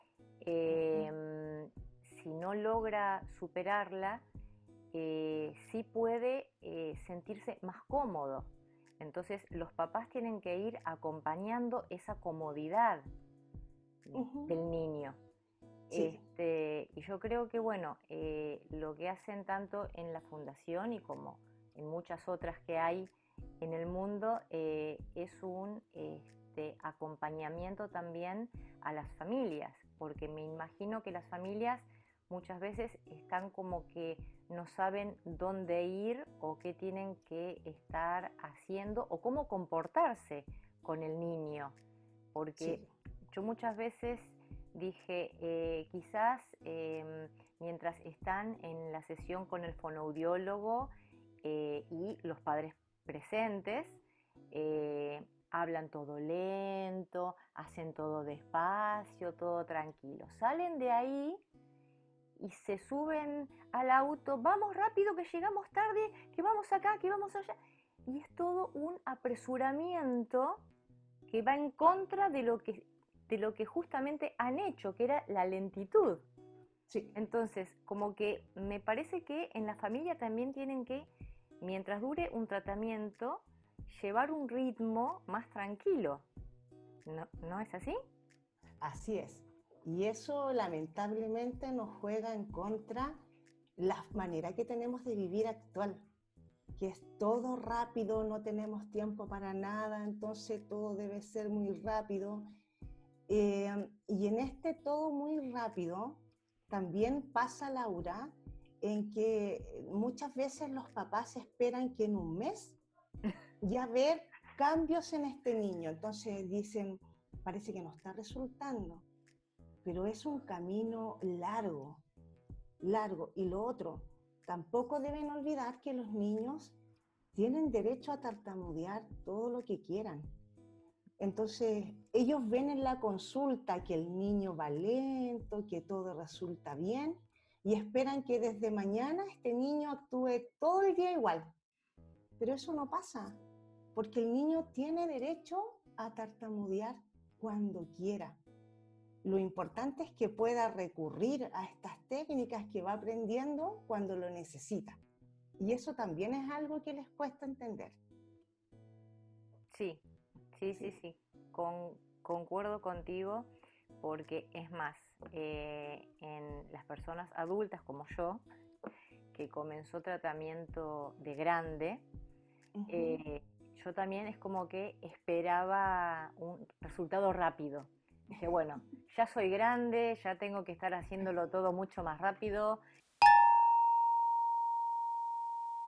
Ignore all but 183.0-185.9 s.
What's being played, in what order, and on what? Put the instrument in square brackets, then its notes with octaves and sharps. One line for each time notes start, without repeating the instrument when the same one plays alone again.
[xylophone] G#5 A6 [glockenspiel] A#5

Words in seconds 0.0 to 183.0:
Em, si no logra superarla, eh, sí puede sentirse más cómodo. Entonces los papás tienen que ir acompañando esa comodidad del niño. Este, y yo creo que, bueno, eh, lo que hacen tanto en la fundación y como en muchas otras que hay en el mundo es un este, acompañamiento también a las familias, porque me imagino que las familias muchas veces están como que no saben dónde ir o qué tienen que estar haciendo o cómo comportarse con el niño. Porque yo muchas veces dije, eh, quizás em, mientras están en la sesión con el fonoaudiólogo eh, y los padres presentes, eh, hablan todo lento, hacen todo despacio, todo tranquilo. Salen de ahí y se suben al auto, vamos rápido que llegamos tarde, que vamos acá, que vamos allá. Y es todo un apresuramiento que va en contra de lo que, de lo que justamente han hecho, que era la lentitud. Sí. Entonces, como que me parece que en la familia también tienen que, mientras dure un tratamiento, llevar un ritmo más tranquilo. ¿No, ¿no es así? Así es. Y eso lamentablemente nos juega en contra la manera que tenemos de vivir actual, que es todo rápido, no tenemos tiempo para nada, entonces todo debe ser muy rápido. Eh, y en este todo muy rápido también pasa, Laura, en que muchas veces los papás esperan que en un mes ya ver cambios en este niño. Entonces dicen, parece que no está resultando pero es un camino largo, largo. Y lo otro, tampoco deben olvidar que los niños tienen derecho a tartamudear todo lo que quieran. Entonces, ellos ven en la consulta que el niño va lento, que todo resulta bien, y esperan que desde mañana este niño actúe todo el día igual. Pero eso no pasa, porque el niño tiene derecho a tartamudear cuando quiera. Lo importante es que pueda recurrir a estas técnicas que va aprendiendo cuando lo necesita. Y eso también es algo que les cuesta entender. Sí, sí, sí, sí. concuerdo contigo porque es más, eh, en las personas adultas como yo, que comenzó tratamiento de grande, eh, yo también es como que esperaba un resultado rápido. Dije, bueno, ya soy grande, ya tengo que estar haciéndolo todo mucho más rápido,